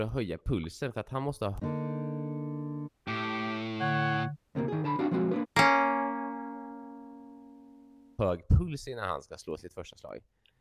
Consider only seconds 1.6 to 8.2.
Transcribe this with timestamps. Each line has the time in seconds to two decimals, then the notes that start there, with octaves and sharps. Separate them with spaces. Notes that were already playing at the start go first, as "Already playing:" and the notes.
1.61 D3 A#3 D#4
3.08 A2 G4
3.81 D3 C#5 F#5
4.55 D2 C3 A3 A#3
4.68 D#3 G#4
4.84 D3 A5 B5
4.99 C4 D4 F#4 G4 F5
5.11 F3 G#3 C4 F#4
5.31 A#3 D4 B4
5.56 A#3 C#4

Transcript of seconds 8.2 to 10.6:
hög puls innan han ska slå sitt första slag.